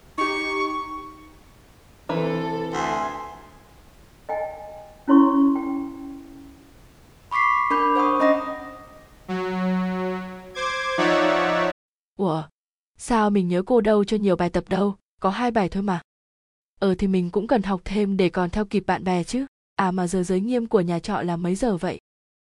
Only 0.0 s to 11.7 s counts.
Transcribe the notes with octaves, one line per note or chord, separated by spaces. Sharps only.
D#4 G4 C#6
C3 E3 A4 B4 C5
D2 E5 G#5 C6
D#5 G5 G#5
C#4 E4 C#5 C6 C#6
G5
B5 C#6 D6 B6 C7
D4 A#4 B5 D6 G6
C5 F#5 C#6 D#6
C#4 D#5 F#5 A#5 D#6 A#6
F#3
C5 D6 G#6
F3 D#4 C#5 D5 E5 F#5